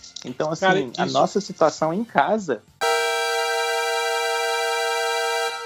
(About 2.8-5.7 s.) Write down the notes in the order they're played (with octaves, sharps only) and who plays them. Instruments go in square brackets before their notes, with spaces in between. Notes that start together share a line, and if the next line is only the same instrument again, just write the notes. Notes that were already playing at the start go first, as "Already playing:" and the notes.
[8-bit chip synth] A#4 E5 G5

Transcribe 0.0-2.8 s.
Então, assim, Cara, a nossa situação em casa,